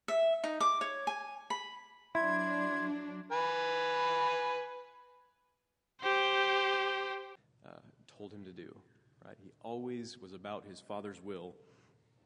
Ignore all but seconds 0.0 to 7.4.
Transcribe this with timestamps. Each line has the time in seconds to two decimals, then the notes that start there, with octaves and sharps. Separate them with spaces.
0.08 E5
0.44 D#4
0.60 D6
0.81 C#5
1.07 G#5
1.50 B5
2.15 F#3 D4 E4 C6 G#6
3.32 B4 G#5
6.02 G4 C5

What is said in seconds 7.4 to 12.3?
uh, told him to do, right? He always was about his father's will.